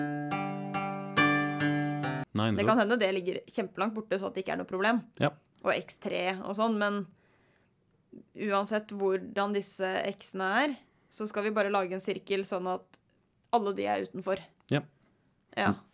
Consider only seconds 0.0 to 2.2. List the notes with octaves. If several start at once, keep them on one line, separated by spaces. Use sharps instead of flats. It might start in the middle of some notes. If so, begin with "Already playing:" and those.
Already playing: D3
G3
G3
D3 D5
D3
C3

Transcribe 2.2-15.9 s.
Nei, Det kan hende det ligger kjempelangt borte, så at det ikke er noe problem. Ja. Og X3 og sånn, men uansett hvordan disse X-ene er, så skal vi bare lage en sirkel sånn at alle de er utenfor. Ja. Ja.